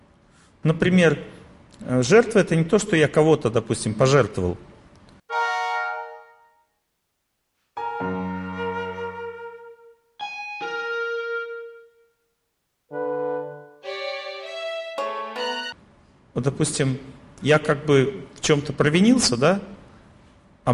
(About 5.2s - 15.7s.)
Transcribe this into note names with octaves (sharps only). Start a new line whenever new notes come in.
A#4 D#5 F#5 G#5 A#5 C#6
A#4 G#5 A#5
F#2
G#5
A#4
D3 B4
G4 C#5 D5
E5
A3 G#4 C#5
B3 A#5 F#6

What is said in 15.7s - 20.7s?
Вот, допустим, я как бы в чем-то провинился, да, а